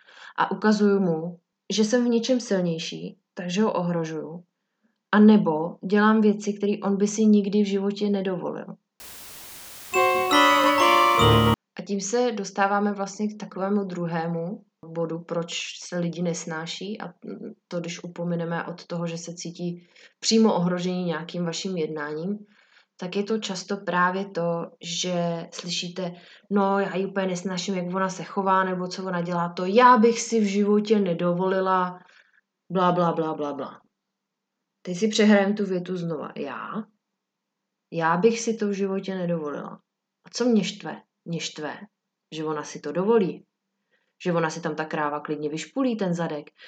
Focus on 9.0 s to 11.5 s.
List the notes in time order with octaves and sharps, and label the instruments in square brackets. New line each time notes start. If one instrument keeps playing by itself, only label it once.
[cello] F#4 C5 [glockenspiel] E7
[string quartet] D4 B5 D#6 [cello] C#5 [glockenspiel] E6 B6 G7
[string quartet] F4 [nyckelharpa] D5 D6 [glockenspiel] A#5 C#6 F#7
[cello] D2 A2 [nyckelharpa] A#4 [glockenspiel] D#6 F#7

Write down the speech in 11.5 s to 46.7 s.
A tím se dostáváme vlastně k takovému druhému bodu, proč se lidi nesnáší a to, když upomeneme od toho, že se cítí přímo ohrožení nějakým vaším jednáním, tak je to často právě to, že slyšíte, no já ji úplně nesnáším, jak ona se chová, nebo co ona dělá, to já bych si v životě nedovolila, bla, bla, bla, bla, bla. Teď si přehrajem tu větu znova. Já? Já bych si to v životě nedovolila. A co mě štve? Mě štve, že ona si to dovolí že ona si tam ta kráva klidně vyšpulí ten zadek,